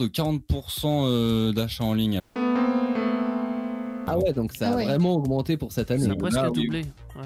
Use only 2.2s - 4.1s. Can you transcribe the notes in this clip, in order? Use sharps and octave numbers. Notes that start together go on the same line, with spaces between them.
A3 B3
A#3 C4
A3 B3